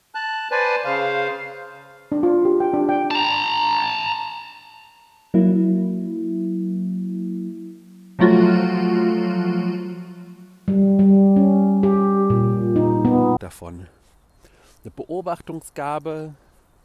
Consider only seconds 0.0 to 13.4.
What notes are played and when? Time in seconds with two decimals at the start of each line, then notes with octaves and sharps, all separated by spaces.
0.15 A5 F#6
0.52 B4 C5 D5 G#5 A5
0.85 C#3 C5 F5
2.12 D4
2.23 F4
2.45 G4
2.60 G5
2.74 D4
2.89 G5
3.11 A5 A#5
5.34 F#3 A#3 E4
8.19 F3 F#3 A3 F4 F#4
10.68 G3
10.99 G3
11.36 C#4
11.83 G4
12.30 A#2
12.76 D#4
13.05 B3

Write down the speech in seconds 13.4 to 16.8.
davon. Eine Beobachtungsgabe,